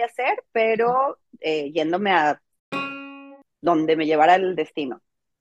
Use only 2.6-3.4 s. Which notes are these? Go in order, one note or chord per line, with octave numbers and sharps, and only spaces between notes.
C#4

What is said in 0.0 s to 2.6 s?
hacer, pero eh, yéndome a